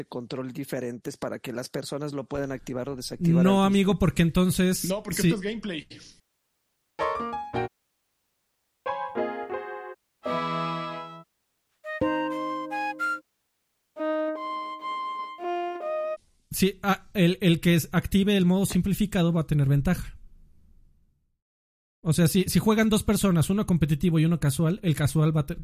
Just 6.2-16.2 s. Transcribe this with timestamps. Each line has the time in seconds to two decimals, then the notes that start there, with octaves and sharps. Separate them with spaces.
6.99 A4 A#4 C#5 D#5 C6 C#6
7.15 A#3 D6
7.33 G#5
7.53 A#1 A#3 F#4 G5
8.86 C5 C#5 G#5 B5 C6
9.15 A#3 C4 F4 G#4 D#5
9.50 F#4 G#4 C5
10.25 E3 B3 E4 G#4 D#5 E5 D6
11.84 D#5
12.01 D#4 C5 A#5
12.30 C6
12.71 G#5
12.99 F6
13.98 D#4
14.38 C6
14.82 C6
15.41 F4
15.83 D#5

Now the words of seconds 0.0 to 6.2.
de control diferentes para que las personas lo puedan activar o desactivar? No, amigo, porque entonces. No, porque si, esto es gameplay.